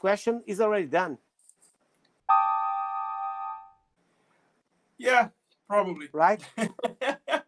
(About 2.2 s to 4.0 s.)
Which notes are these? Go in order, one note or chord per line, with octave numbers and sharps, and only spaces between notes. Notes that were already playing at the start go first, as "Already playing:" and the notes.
G5 A5 D6 D#6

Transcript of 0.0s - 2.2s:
question is already done,